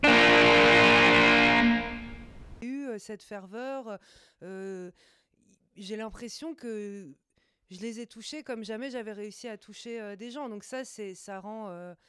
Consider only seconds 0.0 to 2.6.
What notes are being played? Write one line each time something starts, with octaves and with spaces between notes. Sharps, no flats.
A#3 D4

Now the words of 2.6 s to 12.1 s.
eu cette ferveur. J'ai l'impression que je les ai touchés comme jamais j'avais réussi à toucher des gens. Donc ça, ça rend